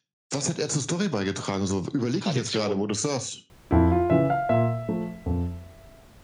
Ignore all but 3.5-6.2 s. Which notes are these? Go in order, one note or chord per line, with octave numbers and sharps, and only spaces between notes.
F2 E4
F4
C#3 E3 E5
F5
A#2 E5
F3 A3
F2